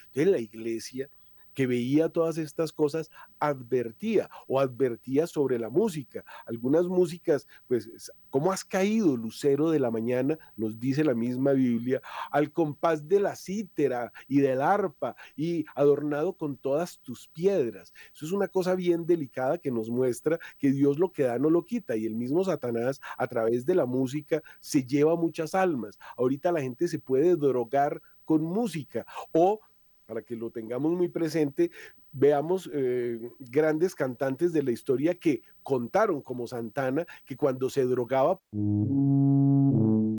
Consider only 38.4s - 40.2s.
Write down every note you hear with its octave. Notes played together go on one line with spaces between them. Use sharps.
G#2
C#3
A2